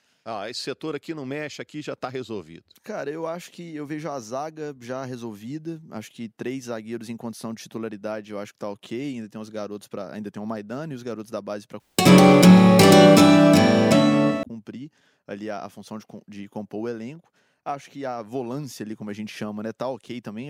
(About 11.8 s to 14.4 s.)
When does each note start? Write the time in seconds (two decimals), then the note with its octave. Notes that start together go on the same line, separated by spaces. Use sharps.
11.98 F#4
12.05 C#3 F#3 B3 D4 E4
12.18 G4
12.43 A2 F#3 C#4
12.79 E3 G3 D4 G4
12.92 F#4
13.17 E3 G3 D4 E5
13.53 A2 G3 B3
13.91 D3 A3 C#4 E5